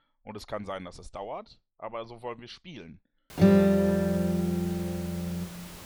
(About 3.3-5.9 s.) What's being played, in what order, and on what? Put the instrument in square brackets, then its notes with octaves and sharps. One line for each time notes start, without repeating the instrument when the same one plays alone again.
[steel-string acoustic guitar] F2 F3 G3